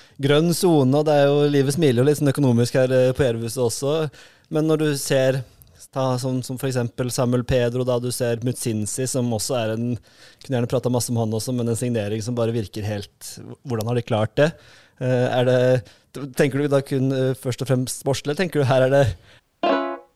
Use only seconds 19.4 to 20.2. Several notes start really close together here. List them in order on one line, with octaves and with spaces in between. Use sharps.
F4 E5 C#4 B4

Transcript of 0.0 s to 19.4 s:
grønn sone, og det er jo, livet smiler jo litt sånn økonomisk her eh, på Jervhuset også. Men når du ser ta, som, som eksempel Samuel Pedro, da du ser Mutsinsi, som også er en Kunne gjerne prata masse om han også, men en signering som bare virker helt Hvordan har de klart det? Eh, er det Tenker du da kun eh, først og fremst sportslig, eller tenker du her, er det,